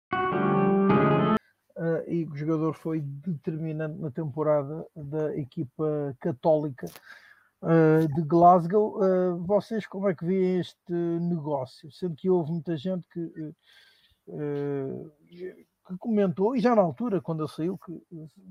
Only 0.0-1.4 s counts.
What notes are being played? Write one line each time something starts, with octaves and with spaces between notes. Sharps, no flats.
F#4
D3 F3 G3 A3 C#4 G4
D3 F3 G#3 A3 C#4 G#4
G#4
A3 A4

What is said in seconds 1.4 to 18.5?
Uh, e o jogador foi determinante na temporada da equipa católica uh, de Glasgow. Uh, vocês como é que veem este negócio? Sendo que houve muita gente que que comentou, e já na altura, quando ele saiu, que